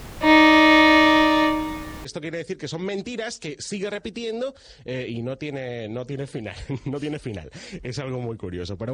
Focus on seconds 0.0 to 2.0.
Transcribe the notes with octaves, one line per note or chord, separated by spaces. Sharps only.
D#4 D5